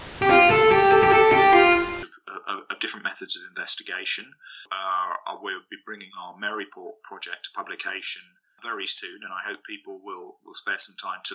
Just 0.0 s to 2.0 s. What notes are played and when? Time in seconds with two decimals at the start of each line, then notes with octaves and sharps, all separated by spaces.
0.22 G4
0.30 F4
0.50 A4
0.71 G4
0.92 A4
1.03 G4
1.12 A4
1.32 G4
1.53 F4